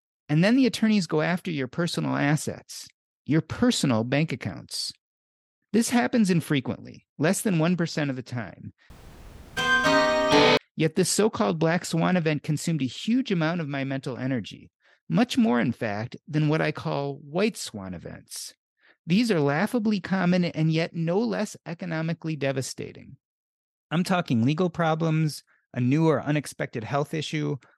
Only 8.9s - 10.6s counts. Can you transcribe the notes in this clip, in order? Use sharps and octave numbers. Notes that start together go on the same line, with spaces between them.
B3 C5 G6
C#4 D#4 G4 D#5
D3 B3 D4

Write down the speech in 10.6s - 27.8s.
Yet this so called black swan event consumed a huge amount of my mental energy, much more, in fact, than what I call white swan events. These are laughably common and yet no less economically devastating. I'm talking legal problems, a new or unexpected health issue,